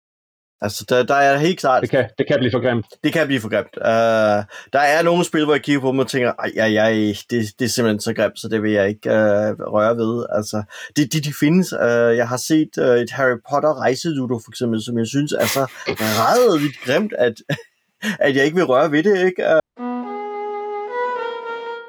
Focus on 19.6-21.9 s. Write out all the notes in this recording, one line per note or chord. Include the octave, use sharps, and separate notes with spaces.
B3
G#4
B4
A#4
A#4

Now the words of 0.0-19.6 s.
Altså, der, der er helt klart... Det kan, det kan blive for grimt. Det kan blive for grimt. Uh, der er nogle spil, hvor jeg kigger på dem og tænker, ej, ej, ej det, det er simpelthen så grimt, så det vil jeg ikke uh, røre ved. Altså, de, de, de findes. Uh, jeg har set uh, et Harry Potter rejseludo, for eksempel, som jeg synes er så ræddeligt grimt, at, at jeg ikke vil røre ved det, ikke?